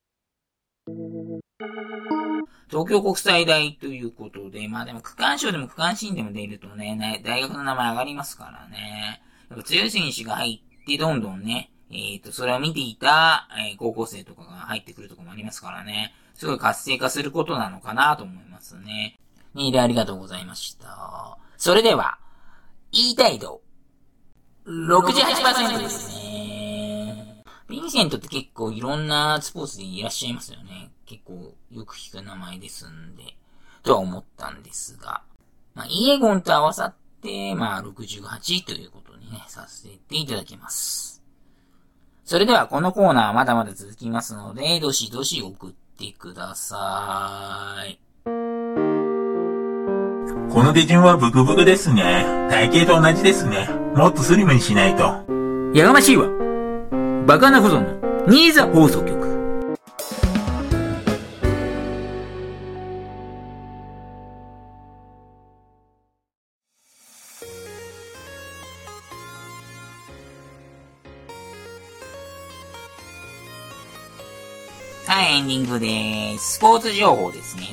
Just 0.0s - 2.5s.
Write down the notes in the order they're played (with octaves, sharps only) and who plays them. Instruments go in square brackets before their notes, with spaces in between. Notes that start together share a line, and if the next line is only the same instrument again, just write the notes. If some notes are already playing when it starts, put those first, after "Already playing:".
[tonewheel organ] A2 E3
A3 G#4 F#5
[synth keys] D#4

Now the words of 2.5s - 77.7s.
東京国際大ということで、まあでも区間賞でも区間新でも出るとね、大学の名前上がりますからね。やっぱ強い選手が入ってどんどんね、えっ、ー、と、それを見ていた、えー、高校生とかが入ってくるとこもありますからね。すごい活性化することなのかなと思いますね。メールありがとうございました。それでは、言いたい度、68%ですね。ヴィンセントって結構いろんなスポーツでいらっしゃいますよね。結構よく聞く名前ですんで、とは思ったんですが、まあ、イエゴンと合わさって、まあ、68ということにね、させていただきます。それでは、このコーナーはまだまだ続きますので、どしどし送ってください。この手順はブクブクですね。体型と同じですね。もっとスリムにしないと。やがましいわ。バカなことの、ニーザ放送局。スポーツ情報ですね。